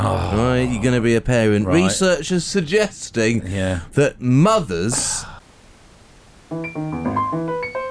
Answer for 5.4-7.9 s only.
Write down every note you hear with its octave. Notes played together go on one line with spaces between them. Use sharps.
E3
D7
D#3
E2
G#1
C6
E3
B4
C#7
C5